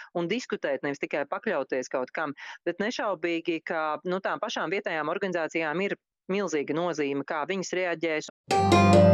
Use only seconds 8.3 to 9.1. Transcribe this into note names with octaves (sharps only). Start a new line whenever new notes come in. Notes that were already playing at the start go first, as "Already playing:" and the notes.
G1 G2 F3 G4
F4
D4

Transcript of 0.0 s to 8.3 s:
un diskutēt, nevis tikai pakļauties kaut kam. Bet nešaubīgi, ka nu, tām pašām vietējām organizācijām ir milzīga nozīme, kā viņas reaģēs.